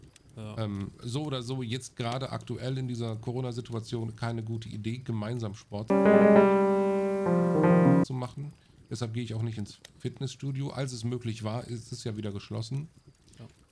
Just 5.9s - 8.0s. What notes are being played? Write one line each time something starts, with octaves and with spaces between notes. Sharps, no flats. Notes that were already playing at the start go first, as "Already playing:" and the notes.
Already playing: G3 C#4
G#3
G3
G#3
G3
F3
D#3
F3
D#3
C#3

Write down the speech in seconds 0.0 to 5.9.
Ja. Ähm, so oder so, jetzt gerade aktuell in dieser Corona-Situation keine gute Idee, gemeinsam Sport